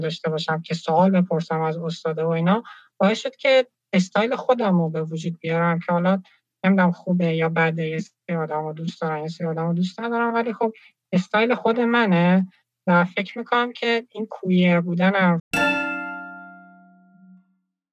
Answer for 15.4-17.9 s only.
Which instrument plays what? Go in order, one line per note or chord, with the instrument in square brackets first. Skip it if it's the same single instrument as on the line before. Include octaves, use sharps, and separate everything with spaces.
[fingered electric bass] F#3 [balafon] C#4 D#4 D5 [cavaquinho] F5 A5 [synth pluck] E7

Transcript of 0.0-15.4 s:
داشته باشم که سوال بپرسم از استاده و اینا باعث شد که استایل خودم رو به وجود بیارم که حالا نمی‌دونم خوبه یا بده یه سری آدم رو دوست دارم یه سری آدم رو دوست ندارم ولی خب استایل خود منه و فکر می‌کنم که این queer بودنم